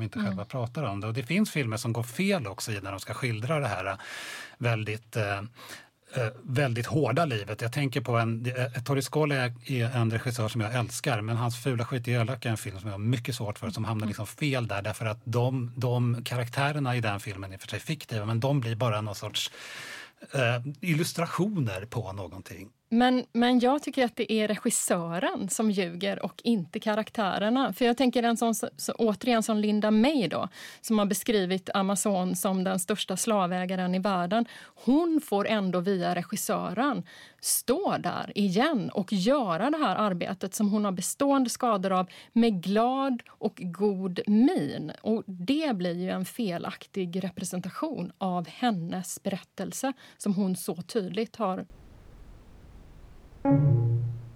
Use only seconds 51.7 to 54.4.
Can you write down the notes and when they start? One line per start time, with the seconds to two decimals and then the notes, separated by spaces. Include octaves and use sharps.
53.45 C#4
53.51 D3
53.56 B2
53.62 D3
53.68 A#2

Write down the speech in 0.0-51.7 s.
inte själva mm. pratar om det. Och det finns filmer som går fel också när de ska skildra det här väldigt eh, Eh, Eh, väldigt hårda livet. Jag tänker på en, eh, Tori Scola är en regissör som jag älskar men hans Fula skit i elaka är en film som jag har mycket svårt för som hamnar liksom fel där därför att de, de karaktärerna i den filmen är för sig fiktiva men de blir bara någon sorts eh, illustrationer på någonting. Men, men jag tycker att det är regissören som ljuger och inte karaktärerna. För jag tänker en sån, så, återigen som Linda May då, som har beskrivit Amazon som den största slavägaren i världen. Hon får ändå via regissören stå där igen och göra det här arbetet som hon har bestående skador av med glad och god min. Och det blir ju en felaktig representation av hennes berättelse som hon så tydligt har